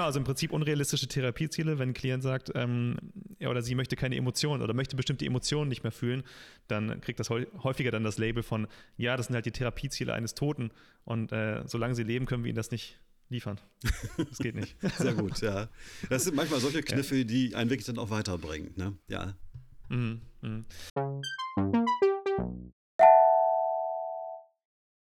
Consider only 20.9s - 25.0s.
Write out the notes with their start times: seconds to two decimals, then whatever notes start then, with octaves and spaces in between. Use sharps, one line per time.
20.96 C#3
21.23 G6
21.38 C6
21.57 G2
21.73 A#3
21.87 B5
22.02 G4
22.26 G4
22.38 B1
22.99 E5 F#5 A5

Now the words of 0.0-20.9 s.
Also im Prinzip unrealistische Therapieziele, wenn ein Klient sagt, ähm, er oder sie möchte keine Emotionen oder möchte bestimmte Emotionen nicht mehr fühlen, dann kriegt das häufiger dann das Label von, ja, das sind halt die Therapieziele eines Toten und äh, solange sie leben, können wir ihnen das nicht liefern. Das geht nicht. Sehr gut, ja. Das sind manchmal solche Kniffe, ja. die einen wirklich dann auch weiterbringen. Ne? Ja. Mhm, mhm.